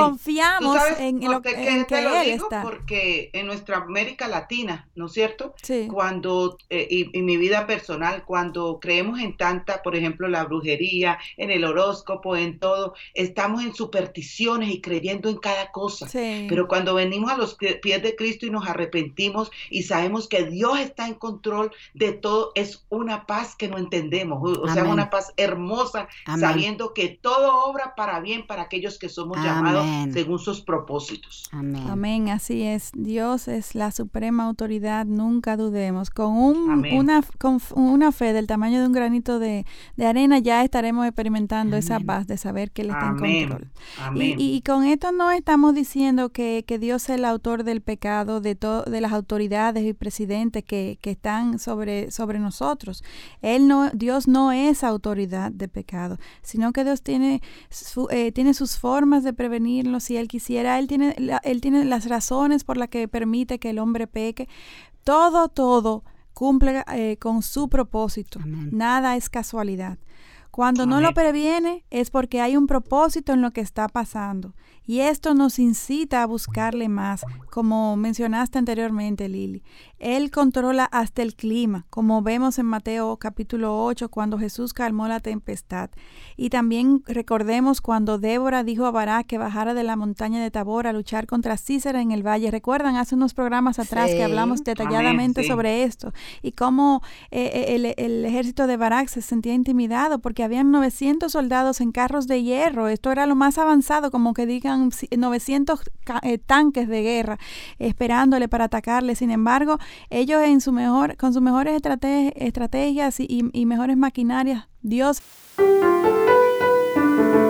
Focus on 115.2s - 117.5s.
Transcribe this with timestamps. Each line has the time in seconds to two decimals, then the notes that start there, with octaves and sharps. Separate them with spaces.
115.58 G4
115.82 F4
116.04 A4
116.27 B4
116.61 B4
116.96 D4
117.18 A3
117.33 A3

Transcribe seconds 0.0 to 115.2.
¿Tú confiamos en, lo, en que lo Él digo? está. Porque en nuestra América Latina, ¿no es cierto? Sí. Cuando, y, y mi vida personal, cuando creemos en tanta, por ejemplo, la brujería, en el horóscopo, en todo, estamos en supersticiones y creyendo en cada cosa. Sí. Pero cuando venimos a los pie- pies de Cristo y nos arrepentimos y sabemos que Dios está en control de todo, es una paz que no entendemos. O sea, una paz hermosa, Amén. sabiendo que todo obra para bien para aquellos que somos llamados según sus propósitos. Amén. Amén, así es. Dios es la suprema autoridad, nunca dudemos. Con, un, una, con una fe del tamaño de un granito de, de arena ya estaremos experimentando esa paz de saber que Él está en control. Y, Amén. y- y con esto no estamos diciendo que, que Dios es el autor del pecado de, to- de las autoridades y presidentes que, que están sobre, sobre nosotros. Él no, Dios no es autoridad de pecado, sino que Dios tiene, su- eh, tiene sus formas de prevenirlo. Si Él quisiera, Él tiene, la- él tiene las razones por las que permite que el hombre peque. Todo, todo cumple eh, con su propósito. Amén. Nada es casualidad. Cuando no lo previene es porque hay un propósito en lo que está pasando. Y esto nos incita a buscarle más, como mencionaste anteriormente, Lili. Él controla hasta el clima, como vemos en Mateo capítulo 8, cuando Jesús calmó la tempestad. Y también recordemos cuando Débora dijo a Barak que bajara de la montaña de Tabor a luchar contra Cícera en el valle. ¿Recuerdan hace unos programas atrás Sí. que hablamos detalladamente sí. sobre esto? Y cómo eh, eh, el, el ejército de Barak se sentía intimidado porque habían 900 soldados en carros de hierro. Esto era lo más avanzado, como que digan si- 900 ca- eh, tanques de guerra esperándole para atacarle. Sin embargo, ellos en su mejor, con sus mejores estrate- estrategias y, y- y mejores maquinarias, Dios